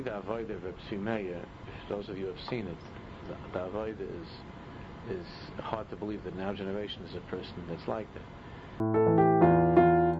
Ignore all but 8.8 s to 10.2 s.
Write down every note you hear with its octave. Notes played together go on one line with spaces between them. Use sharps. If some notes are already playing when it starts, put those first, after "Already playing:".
Already playing: A2
A4
E3
G4
E2 F4
E2 F4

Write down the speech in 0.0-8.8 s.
the avodah of Tzimei, those of you have seen it, the, the avodah is is hard to believe that now generation is a person that's like that.